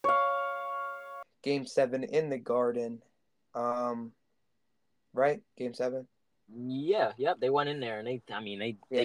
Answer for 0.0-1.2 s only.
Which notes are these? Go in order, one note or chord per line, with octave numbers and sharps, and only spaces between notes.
C#5 F5